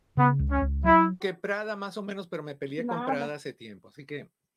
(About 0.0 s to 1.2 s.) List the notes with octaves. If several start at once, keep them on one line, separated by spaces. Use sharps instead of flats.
C#3 B3
C#2
C#4
C#2
F#3 E4